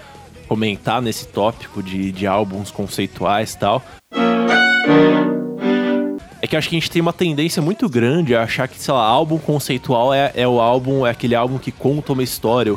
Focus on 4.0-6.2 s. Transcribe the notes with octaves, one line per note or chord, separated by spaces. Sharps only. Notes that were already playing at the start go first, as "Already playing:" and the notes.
F3 A#3 C#4 E5
F#5
D#3 F#3 B3 D4
G3 B3 D4